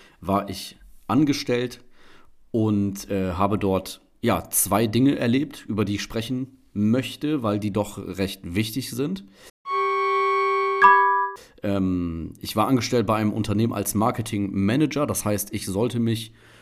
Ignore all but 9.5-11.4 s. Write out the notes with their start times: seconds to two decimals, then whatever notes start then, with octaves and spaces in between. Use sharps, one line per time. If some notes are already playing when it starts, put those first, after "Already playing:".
9.67 G4 C#6
10.82 B5 D6 G#6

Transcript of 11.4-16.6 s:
Ähm, ich war angestellt bei einem Unternehmen als Marketing Manager, das heißt, ich sollte mich